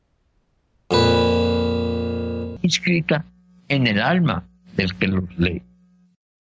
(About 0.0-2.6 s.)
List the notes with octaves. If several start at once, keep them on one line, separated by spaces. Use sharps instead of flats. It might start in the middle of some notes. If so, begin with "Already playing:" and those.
F2 A#2 B4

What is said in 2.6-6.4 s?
inscrita en el alma del que los lee.